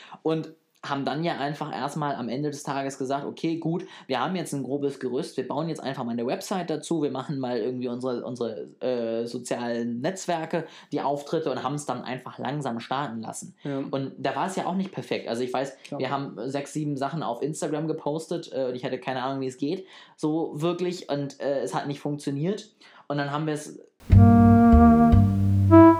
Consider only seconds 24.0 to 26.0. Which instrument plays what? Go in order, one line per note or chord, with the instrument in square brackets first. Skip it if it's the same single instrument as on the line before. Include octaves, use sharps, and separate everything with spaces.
[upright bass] A#1 G2 [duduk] A#3
[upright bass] D#2
G2
[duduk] E4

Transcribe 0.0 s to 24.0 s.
Und haben dann ja einfach erstmal am Ende des Tages gesagt, okay, gut, wir haben jetzt ein grobes Gerüst, wir bauen jetzt einfach mal eine Website dazu, wir machen mal irgendwie unsere, unsere äh, sozialen Netzwerke, die Auftritte und haben es dann einfach langsam starten lassen. Ja. Und da war es ja auch nicht perfekt. Also ich weiß, Klar. wir haben sechs, sieben Sachen auf Instagram gepostet äh, und ich hatte keine Ahnung, wie es geht, so wirklich und äh, es hat nicht funktioniert. Und dann haben wir es